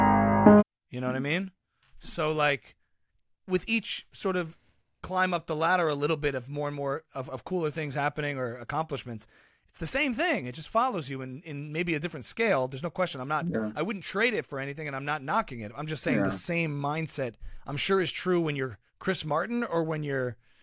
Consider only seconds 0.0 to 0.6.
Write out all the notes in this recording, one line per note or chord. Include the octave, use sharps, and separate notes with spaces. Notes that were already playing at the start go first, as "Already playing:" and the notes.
Already playing: G#1 A#5
G#3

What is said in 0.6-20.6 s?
You know what I mm-hmm. mean? So like with each sort of climb up the ladder a little bit of more and more of, of cooler things happening or accomplishments it's the same thing. It just follows you in, in maybe a different scale. There's no question. I'm not Yeah. i wouldn't trade it for anything and i'm not knocking it. I'm just saying Yeah. the same mindset i'm sure is true when you're chris martin or when you're